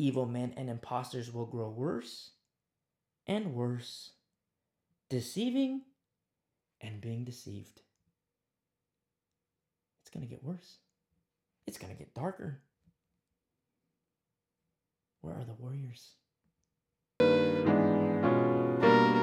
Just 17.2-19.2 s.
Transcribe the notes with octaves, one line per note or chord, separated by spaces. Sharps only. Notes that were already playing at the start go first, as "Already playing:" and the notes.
Already playing: G2 D#3 G3 A#3 B4
G#2 E3 G#3 B3 D4
B2 G#3 C#4 F4
B2 G3 A#3 D4 A#4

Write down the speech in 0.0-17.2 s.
evil men and impostors will grow worse and worse, deceiving and being deceived. It's going to get worse, it's going to get darker. Where are the warriors?